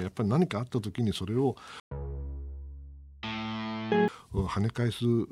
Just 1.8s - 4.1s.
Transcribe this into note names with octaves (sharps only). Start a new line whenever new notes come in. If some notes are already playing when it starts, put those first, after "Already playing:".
C#2
A2
F#3 A3 G#4